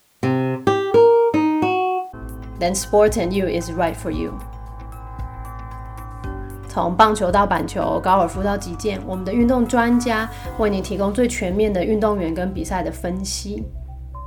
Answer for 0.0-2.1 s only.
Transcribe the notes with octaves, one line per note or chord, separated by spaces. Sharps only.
C3
G4
A#4
D#4
F#4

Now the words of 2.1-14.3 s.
Then Sport and You is right for you. 从棒球到板球，高尔夫到击剑，我们的运动专家为你提供最全面的运动员跟比赛的分析。